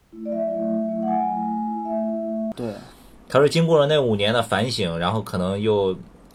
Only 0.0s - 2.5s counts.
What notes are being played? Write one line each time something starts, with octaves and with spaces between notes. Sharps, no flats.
A3 E4
D5
F#3 E5
A3 E4
F#3
A3 E4
F#5
F#3 G#5
A3 E4
A3
E4
A3 E5
E4
A3